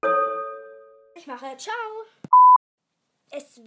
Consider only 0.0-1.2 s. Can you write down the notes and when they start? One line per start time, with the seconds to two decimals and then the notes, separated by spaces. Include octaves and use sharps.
0.03 A4 C#5 D#6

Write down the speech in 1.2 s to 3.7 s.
ich mache. Ciao! Es